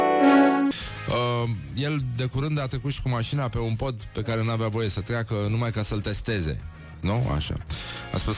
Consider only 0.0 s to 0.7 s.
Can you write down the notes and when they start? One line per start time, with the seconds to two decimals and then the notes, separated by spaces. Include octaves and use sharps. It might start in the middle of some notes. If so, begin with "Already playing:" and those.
Already playing: G2 E3 A3 D4 F#4
0.17 C#4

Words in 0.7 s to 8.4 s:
Uh, el de curând a trecut și cu mașina pe un pod pe care nu avea voie să treacă numai ca să-l testeze. Nu? Așa. A spus